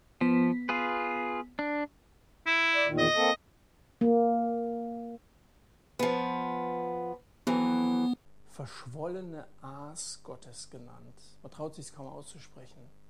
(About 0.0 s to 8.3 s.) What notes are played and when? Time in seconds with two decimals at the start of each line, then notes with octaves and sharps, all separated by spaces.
0.21 F3 B3 B6
0.69 F4 G#4 B4
1.59 D4
2.46 E4
2.75 D5
2.87 E2 A#2 D#3
2.98 D#5
3.16 A#3 C4 A4
4.01 A#3
5.99 F3 B3
7.47 F2 E3 F#3 B3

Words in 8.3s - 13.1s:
verschwollene Aas Gottes genannt. Man traut sich es kaum auszusprechen.